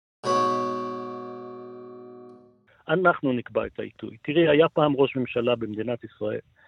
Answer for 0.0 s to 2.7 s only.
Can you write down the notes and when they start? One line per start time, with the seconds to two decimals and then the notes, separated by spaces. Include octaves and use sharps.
0.24 G#2 B2 C#5 B5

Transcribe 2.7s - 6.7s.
אנחנו נקבע את העיתוי. תראי, היה פעם ראש ממשלה במדינת ישראל